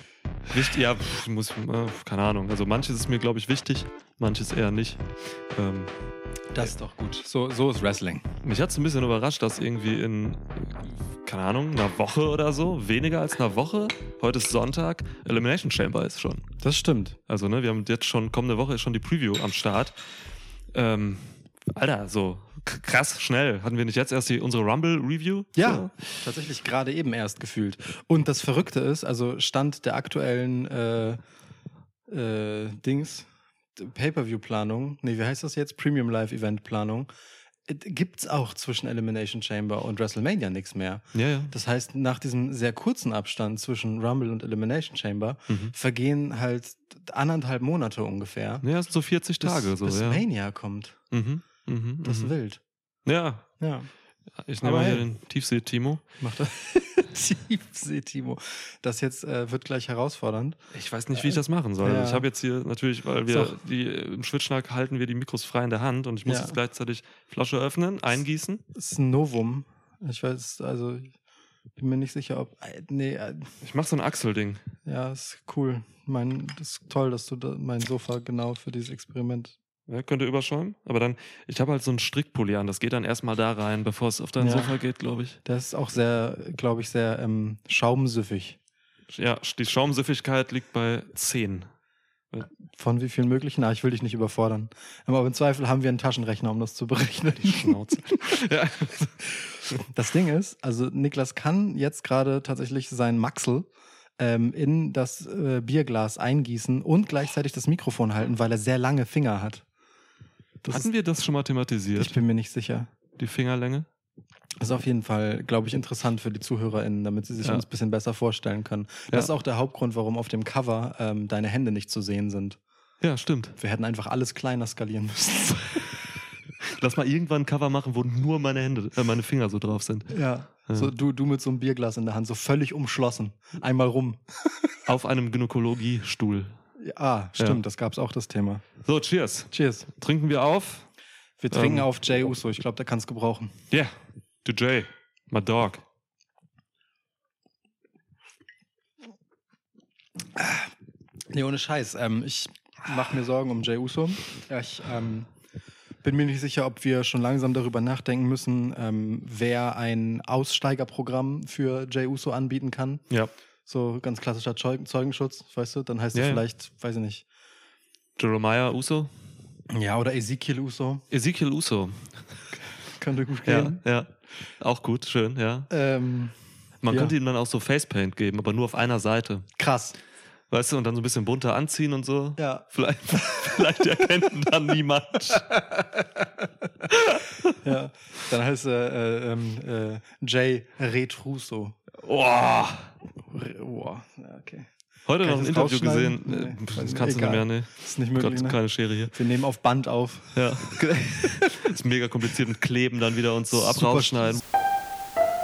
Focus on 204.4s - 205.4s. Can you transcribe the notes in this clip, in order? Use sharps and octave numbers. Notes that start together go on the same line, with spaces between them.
G5
E5
F5